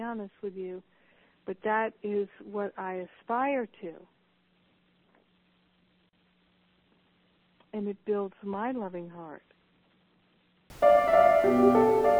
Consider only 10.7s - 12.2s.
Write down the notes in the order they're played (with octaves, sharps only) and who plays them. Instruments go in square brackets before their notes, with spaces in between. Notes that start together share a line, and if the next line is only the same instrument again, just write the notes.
[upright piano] D5 F5
E5
D5 F5
B2 G4
G4
A4
D5 F5